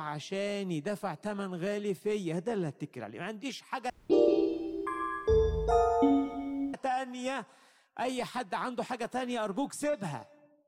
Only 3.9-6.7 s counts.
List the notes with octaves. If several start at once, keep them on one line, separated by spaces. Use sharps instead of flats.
D#4 F4 G4 G#4 A#4 D5
E4 G4
C6 D6 G#6
A1 D#2 A4
A#4 F5 F#5 A5 D#6
C#4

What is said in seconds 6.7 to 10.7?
تانية. أي حد عنده حاجة تانية أرجوك سيبها.